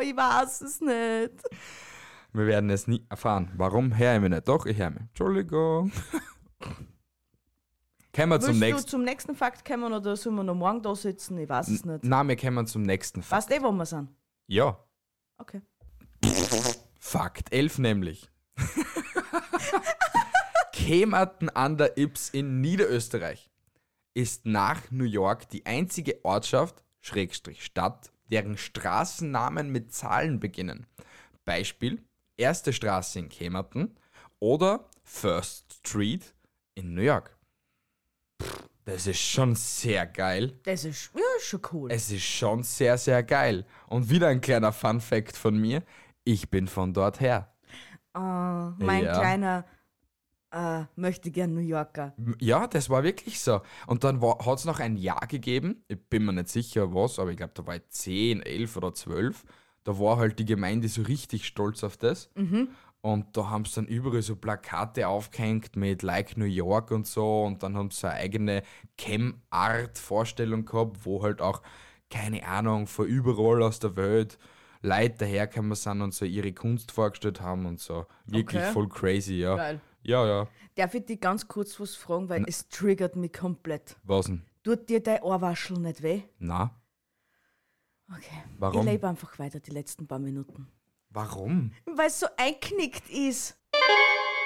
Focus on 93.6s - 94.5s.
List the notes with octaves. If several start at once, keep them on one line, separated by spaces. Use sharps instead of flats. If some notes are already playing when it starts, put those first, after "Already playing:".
D5
C5
G#4
C#6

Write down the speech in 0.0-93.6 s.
Ich weiß es nicht. Wir werden es nie erfahren. Warum höre ich mich nicht? Doch, ich höre mich. Entschuldigung. Kommen wir zum Willst nächsten. zum nächsten Fakt kommen oder sollen wir noch morgen da sitzen? Ich weiß es nicht. Nein, wir kommen zum nächsten Fakt. Weißt du, wo wir sind? Ja, Okay. Fakt 11 nämlich. Kemerton an der Ips in Niederösterreich ist nach New York die einzige Ortschaft, Schrägstrich Stadt, deren Straßennamen mit Zahlen beginnen. Beispiel, erste Straße in Kemerton oder First Street in New York. Pff, Das ist schon sehr geil. Das ist ja, schon cool. Es ist schon sehr, sehr geil. Und wieder ein kleiner Fun Fact von mir. Ich bin von dort her. Ah, mein Ja. kleiner äh, möchte gern New Yorker. Ja, das war wirklich so. Und dann hat es noch ein Jahr gegeben, ich bin mir nicht sicher was, aber ich glaube, da war ich 10, 11 oder 12. Da war halt die Gemeinde so richtig stolz auf das. Und da haben sie dann überall so Plakate aufgehängt mit Like New York und so. Und dann haben sie eine eigene Chem-Art-Vorstellung gehabt, wo halt auch, keine Ahnung, von überall aus der Welt Leute dahergekommen sind und so ihre Kunst vorgestellt haben und so. Wirklich Okay. voll crazy, ja. Geil. Ja, ja. Darf ich dich ganz kurz was fragen, weil es triggert mich komplett. Was denn? Tut dir dein Ohrwaschel nicht weh? Na? Okay. Warum? Ich lebe einfach weiter die letzten paar Minuten. Warum? Weil es so einknickt ist.